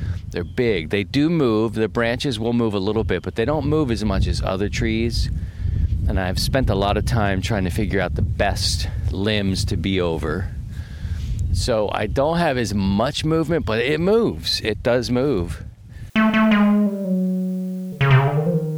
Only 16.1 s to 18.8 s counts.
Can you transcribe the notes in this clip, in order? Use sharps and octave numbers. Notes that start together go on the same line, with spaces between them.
A3
A3
G#3
G3
F#3
D3
C#3
C3
C#3
D3
D#3
F3
D#3